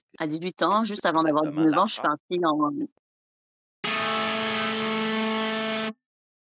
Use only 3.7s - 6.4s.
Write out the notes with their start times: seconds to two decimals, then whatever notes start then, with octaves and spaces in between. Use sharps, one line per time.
3.85 A3 G#4